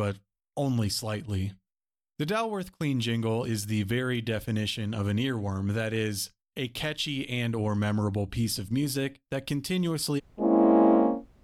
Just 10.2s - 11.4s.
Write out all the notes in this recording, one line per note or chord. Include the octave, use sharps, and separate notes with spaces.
G#3 A#3 C4 C#4 E4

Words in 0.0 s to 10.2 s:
but only slightly. The Dalworth Clean jingle is the very definition of an earworm, that is, a catchy and or memorable piece of music that continuously